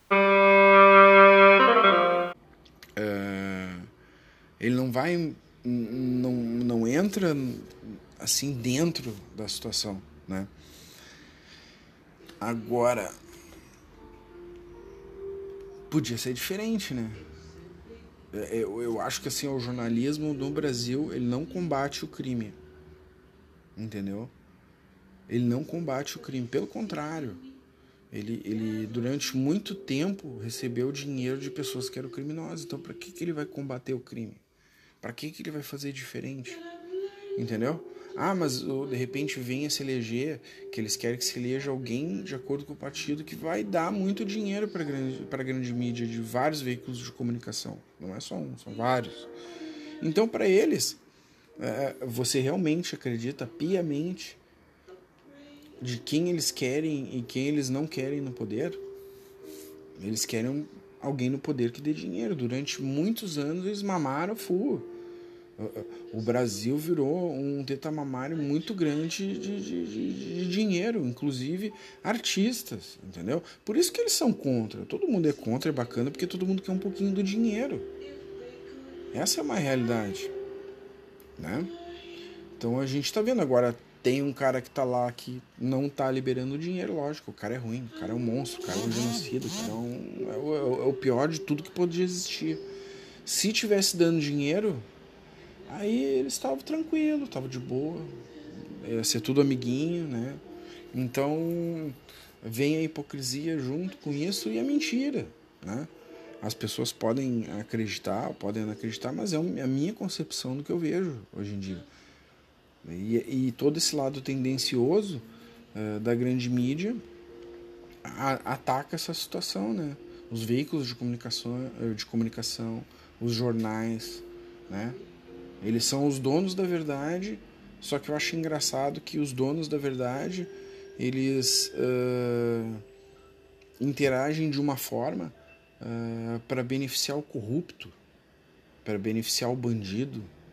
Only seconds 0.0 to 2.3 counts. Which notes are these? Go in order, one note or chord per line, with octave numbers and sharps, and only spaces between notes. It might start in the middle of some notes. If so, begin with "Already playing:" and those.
G3
C4
A#3
A3
G3
F3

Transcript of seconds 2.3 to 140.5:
É, ele não vai. Não, não entra assim dentro da situação, né? Agora, podia ser diferente, né? É, eu, eu acho que assim o jornalismo no Brasil ele não combate o crime, entendeu? Ele não combate o crime, pelo contrário, ele, ele durante muito tempo recebeu dinheiro de pessoas que eram criminosas. Então, para que, que ele vai combater o crime? Para que, que ele vai fazer diferente? Entendeu? Ah, mas de repente vem a se eleger, que eles querem que se eleja alguém de acordo com o partido que vai dar muito dinheiro para grande, a grande mídia de vários veículos de comunicação. Não é só um, são vários. Então, para eles, é, você realmente acredita piamente de quem eles querem e quem eles não querem no poder? Eles querem alguém no poder que dê dinheiro. Durante muitos anos eles mamaram full o Brasil virou um tetamamário muito grande de, de, de, dinheiro, inclusive artistas, entendeu? Por isso que eles são contra. Todo mundo é contra, é bacana, porque todo mundo quer um pouquinho do dinheiro. Essa é uma realidade, né? Então a gente está vendo agora tem um cara que está lá que não está liberando dinheiro, lógico, o cara é ruim, o cara é um monstro, o cara é um genocida, o cara é, um, é, o, é o pior de tudo que podia existir. Se tivesse dando dinheiro, Aí eles estavam tranquilo, estavam de boa, ia ser tudo amiguinho, né? Então vem a hipocrisia junto com isso e a mentira, né? As pessoas podem acreditar, podem não acreditar, mas é a minha concepção do que eu vejo hoje em dia. E, e todo esse lado tendencioso uh, da grande mídia a, ataca essa situação, né? Os veículos de comunicação, de comunicação, os jornais, né? Eles são os donos da verdade, só que eu acho engraçado que os donos da verdade eles uh, interagem de uma forma uh, para beneficiar o corrupto, para beneficiar o bandido,